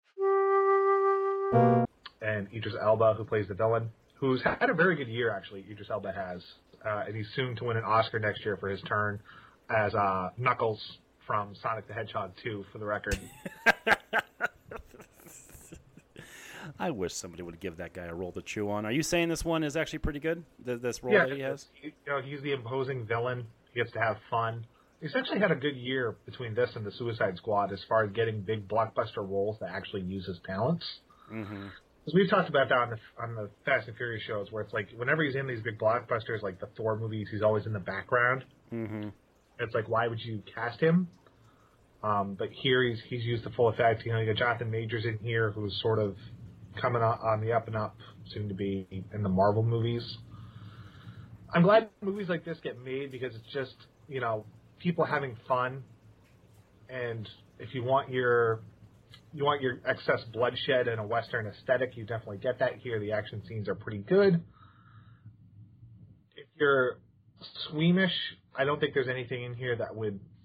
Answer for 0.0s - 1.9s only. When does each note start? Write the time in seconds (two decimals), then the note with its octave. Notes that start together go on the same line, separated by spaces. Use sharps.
0.17 G4
1.52 B2 A#3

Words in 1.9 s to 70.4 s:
and Idris Elba, who plays the villain, who's had a very good year actually. Idris Elba has, uh, and he's soon to win an Oscar next year for his turn as uh, Knuckles from Sonic the Hedgehog 2, for the record. I wish somebody would give that guy a role to chew on. Are you saying this one is actually pretty good? Th- This role yeah, that he has? you know, he's the imposing villain. He gets to have fun. He's actually had a good year between this and the Suicide Squad as far as getting big blockbuster roles that actually use his talents. Mm-hmm. Because we've talked about that on the on the Fast and Furious shows, where it's like whenever he's in these big blockbusters, like the Thor movies, he's always in the background. Mm-hmm. It's like, why would you cast him? Um, but here he's he's used the full effect. You know, you got Jonathan Majors in here, who's sort of coming on, the uh, up and up, soon to be in the Marvel movies. I'm glad movies like this get made because it's just you know people having fun, and if you want your you want your excess bloodshed and a western aesthetic, you definitely get that here. The action scenes are pretty good. If you're squeamish, I don't think there's anything in here that would